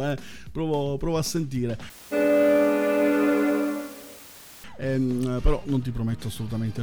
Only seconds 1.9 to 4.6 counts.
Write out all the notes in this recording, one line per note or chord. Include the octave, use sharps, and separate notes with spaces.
G#3 B3 C#4 D4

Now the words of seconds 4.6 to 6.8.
Ehm, però non ti prometto assolutamente